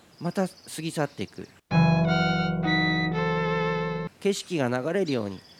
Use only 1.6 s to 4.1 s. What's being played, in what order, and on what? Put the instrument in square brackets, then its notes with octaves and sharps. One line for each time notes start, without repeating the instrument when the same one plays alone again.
[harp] F#1 E3 [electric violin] G#5
[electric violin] F#5 F6
[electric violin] D#4 B6 [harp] F#5
[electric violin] A4 C5